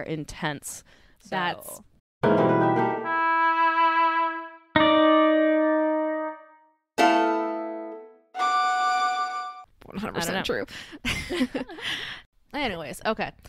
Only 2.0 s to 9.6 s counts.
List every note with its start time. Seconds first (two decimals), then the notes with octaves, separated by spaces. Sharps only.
2.23 G#2 E3 A#3 C#4
2.37 B2 G3 C4 A#4
2.49 B4
2.60 D#4 G4 E5
2.76 A#3 G4 A4
3.05 E4
4.76 D#4 D5
6.98 A3 B3 E4 A4 F5
8.35 F#5 D6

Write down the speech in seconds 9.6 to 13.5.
100% true. Anyways, okay.